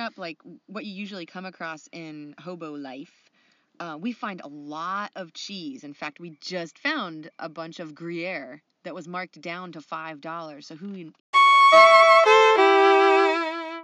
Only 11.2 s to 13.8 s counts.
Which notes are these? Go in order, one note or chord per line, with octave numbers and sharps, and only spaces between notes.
C#6
E5
A4 C5
E4 G4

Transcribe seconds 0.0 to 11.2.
up, like what you usually come across in hobo life, uh, we find a lot of cheese. In fact, we just found a bunch of Gruyere that was marked down to five dollars. So who